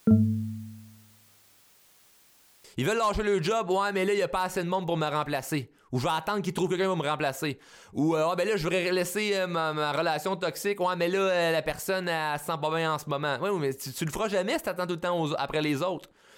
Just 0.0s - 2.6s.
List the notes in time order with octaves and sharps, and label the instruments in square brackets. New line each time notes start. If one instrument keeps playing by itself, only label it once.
[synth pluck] G#2 A3